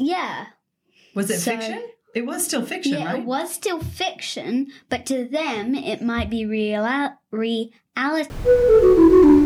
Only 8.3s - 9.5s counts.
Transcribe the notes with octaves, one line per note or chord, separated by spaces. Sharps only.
B4
A4
F#4
E4
F#4
D4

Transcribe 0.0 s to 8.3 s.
Yeah. Was it So- fiction? It was still fiction, Yeah, right? it was still fiction, but to them, it might be real- reality.